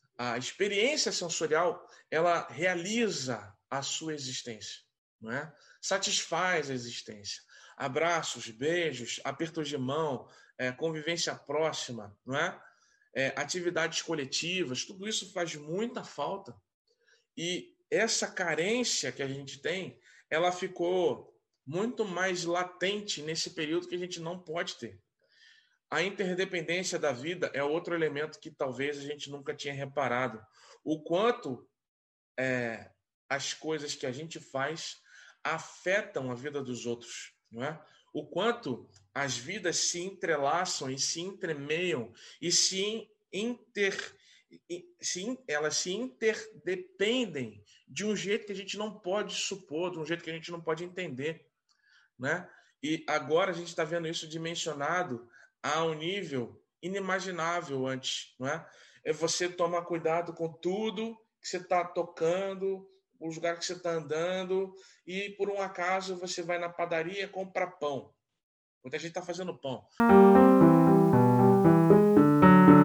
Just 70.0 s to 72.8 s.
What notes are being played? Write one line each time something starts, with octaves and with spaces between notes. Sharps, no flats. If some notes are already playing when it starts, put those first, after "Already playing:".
Already playing: A#3
G3
C4
E3
G3
B2
G3
E3
G#3
D3
F#3
D3